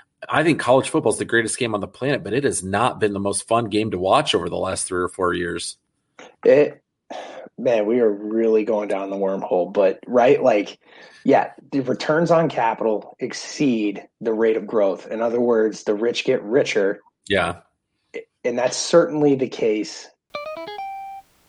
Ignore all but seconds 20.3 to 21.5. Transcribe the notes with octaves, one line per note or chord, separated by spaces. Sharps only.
D5
D#5
E4
G#4
G5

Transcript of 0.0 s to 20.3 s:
I think college football is the greatest game on the planet, but it has not been the most fun game to watch over the last three or four years. It man, we are really going down the wormhole. But right, like, yeah, the returns on capital exceed the rate of growth. In other words, the rich get richer, Yeah. and that's certainly the case